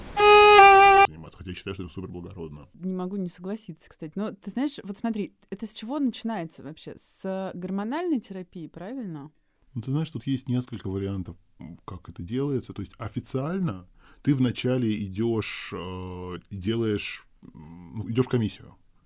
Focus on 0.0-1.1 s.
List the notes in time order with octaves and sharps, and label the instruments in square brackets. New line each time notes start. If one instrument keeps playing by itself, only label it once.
[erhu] G#4
G4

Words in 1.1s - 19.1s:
заниматься, хотя я считаю, что это супер благородно. Не могу не согласиться, кстати. Но ты знаешь, вот смотри, это с чего начинается вообще? С гормональной терапии, правильно? Ну, ты знаешь, тут есть несколько вариантов, как это делается. То есть официально ты вначале идешь э, делаешь, ну, идешь в комиссию.